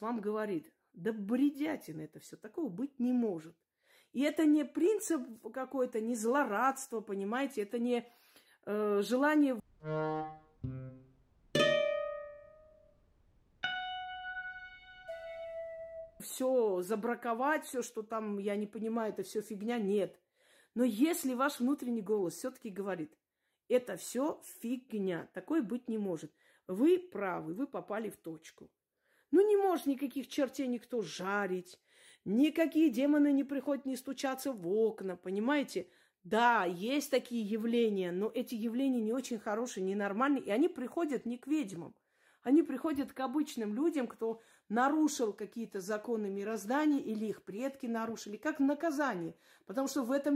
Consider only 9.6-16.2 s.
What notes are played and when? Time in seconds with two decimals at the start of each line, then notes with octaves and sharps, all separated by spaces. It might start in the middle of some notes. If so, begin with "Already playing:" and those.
9.82 D#3
10.64 C3
11.55 D5 D#5
13.64 F#5
15.08 E5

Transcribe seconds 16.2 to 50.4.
все забраковать, все, что там, я не понимаю, это все фигня, нет. Но если ваш внутренний голос все-таки говорит, это все фигня, такое быть не может. Вы правы, вы попали в точку. Ну, не может никаких чертей никто жарить, никакие демоны не приходят не стучаться в окна, понимаете? Да, есть такие явления, но эти явления не очень хорошие, не нормальные, и они приходят не к ведьмам. Они приходят к обычным людям, кто нарушил какие-то законы мироздания или их предки нарушили, как наказание. Потому что в этом